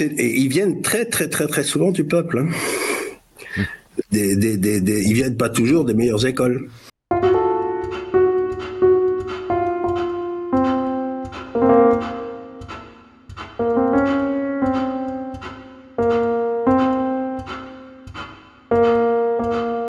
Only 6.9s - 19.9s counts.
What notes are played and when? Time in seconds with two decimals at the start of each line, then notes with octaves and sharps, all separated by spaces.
7.11 F4
7.23 F#4
7.34 A4
8.14 F#4
8.82 F#4
9.50 F4
9.84 F4
10.53 C4
11.55 A#3
11.62 C4
11.69 A#3
13.59 A#3
13.77 C4
13.93 C#4
14.62 C4
15.98 A#3
16.67 C4
18.71 A#3
19.39 A#3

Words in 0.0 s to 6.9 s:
ils viennent très, très, très, très souvent du peuple. Hein. Des, des, ils viennent pas toujours des meilleures écoles.